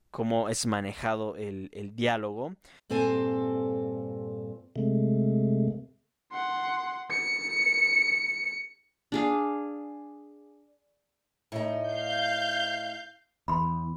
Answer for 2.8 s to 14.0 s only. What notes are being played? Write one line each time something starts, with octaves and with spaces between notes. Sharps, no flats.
G2 A#2 C4 A4 C5 G#5
C3 G#3 A3
F#5 C6
C#7
D4 G#4 F5
A2 D#4
F5 G6
E2 B5 C6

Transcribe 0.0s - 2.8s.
cómo es manejado el, el diálogo